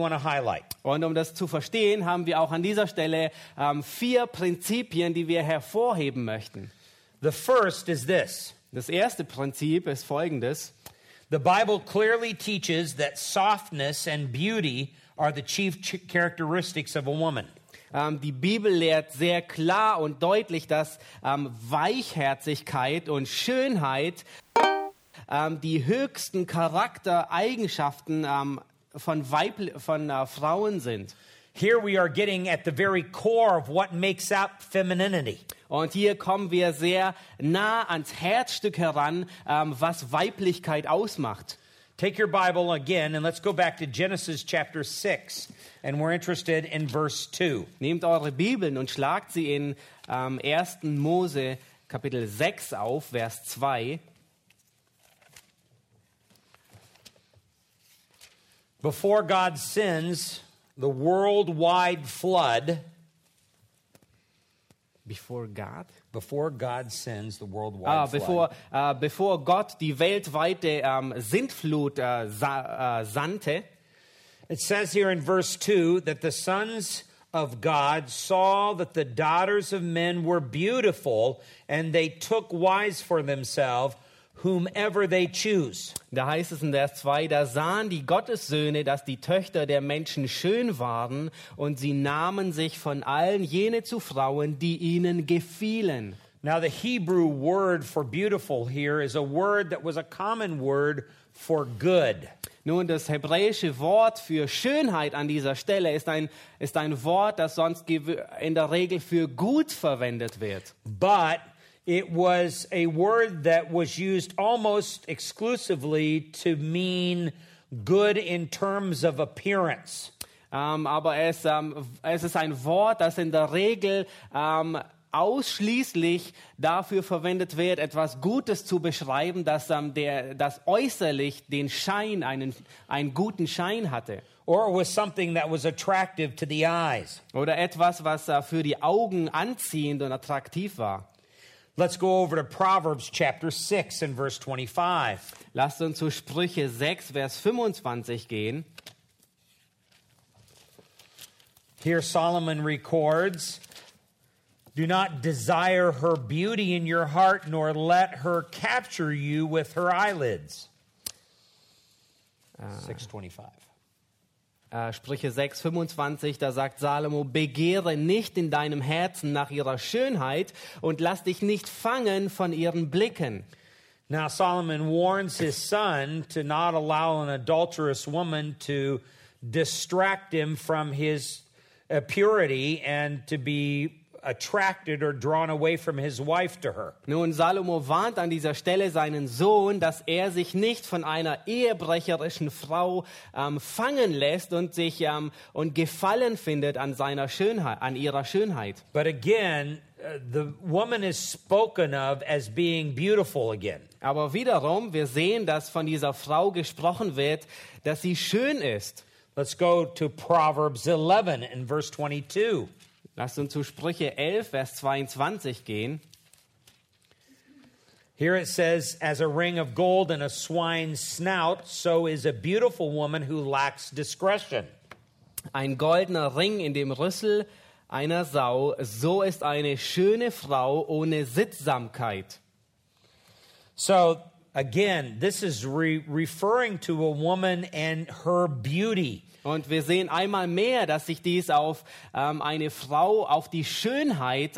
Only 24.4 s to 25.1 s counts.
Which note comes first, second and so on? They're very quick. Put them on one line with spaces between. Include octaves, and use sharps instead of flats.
A#4 D#4 G4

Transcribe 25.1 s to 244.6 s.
ähm, die höchsten Charaktereigenschaften ähm, von, Weibl von äh, Frauen sind. Here we are getting at the very core of what makes up femininity. Und hier kommen wir sehr nah ans Herzstück heran, ähm, was Weiblichkeit ausmacht. Take your Bible again and let's go back to Genesis chapter 6. And we're interested in verse 2. Nehmt eure Bibeln und schlagt sie in ähm, 1. Mose Kapitel 6 auf, Vers 2. Before God sends the worldwide flood, Before God? before God sends the worldwide Ah, flood, bevor, äh, bevor Gott die weltweite ähm, Sintflut äh, sa äh, sandte, it says here in verse 2 that the sons of God saw that the daughters of men were beautiful, and they took wives for themselves, whomever they choose. da heißt es in Vers 2, da sahen die Gottessöhne, dass die Töchter der Menschen schön waren, und sie nahmen sich von allen jene zu Frauen, die ihnen gefielen. Now, the Hebrew word for beautiful here is a word that was a common word for good. Nun, das hebräische Wort für Schönheit an dieser Stelle ist ein, ist ein Wort, das sonst in der Regel für gut verwendet wird. But it was a word that was used almost exclusively to mean good in terms of appearance. Ähm, aber es, ähm, es ist ein Wort, das in der Regel ähm, ausschließlich dafür verwendet wird, etwas Gutes zu beschreiben, das, ähm, der, das äußerlich den Schein, einen, einen guten Schein hatte. Or was something that was attractive to the eyes. Oder etwas, was äh, für die Augen anziehend und attraktiv war. Let's go over to Proverbs chapter 6 and verse 25. Lasst uns zu Sprüche 6, Vers 25 gehen. Here Solomon records Do not desire her beauty in your heart, nor let her capture you with her eyelids. Ah. 625. Äh, Sprüche 6, 25, da sagt Salomo, begehre nicht in deinem Herzen nach ihrer Schönheit und lass dich nicht fangen von ihren Blicken. Now Solomon warns his son to not allow an adulterous woman to distract him from his uh, purity and to be attracted or drawn away from his wife to her. Nun, Salomo warnt an dieser Stelle seinen Sohn, dass er sich nicht von einer ehebrecherischen Frau ähm, fangen lässt und sich ähm, und Gefallen findet an seiner Schönheit, an ihrer Schönheit. But again, uh, the woman is spoken of as being beautiful again. Aber wiederum, wir sehen, dass von dieser Frau gesprochen wird, dass sie schön ist. Let's go to Proverbs 11 and verse 22. Lasst uns zu Sprüche 11, Vers 22 gehen. Here it says, As a ring of gold in a swine's snout, so is a beautiful woman who lacks discretion. Ein goldener Ring in dem Rüssel einer Sau, so ist eine schöne Frau ohne Sittsamkeit. So, again, this is re- referring to a woman and her beauty. Und wir sehen einmal mehr, dass sich dies auf ähm, eine Frau, auf die Schönheit